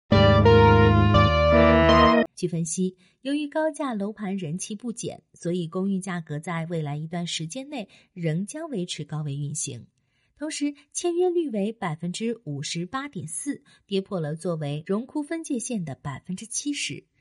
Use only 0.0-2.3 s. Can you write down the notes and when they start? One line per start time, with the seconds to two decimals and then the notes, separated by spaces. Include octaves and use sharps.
0.12 D#2 G#2 C#3 G3 A3 D5
0.45 F4 A#4
1.14 D#2 D5
1.52 E3 A#3
1.89 A#3 D#5 C6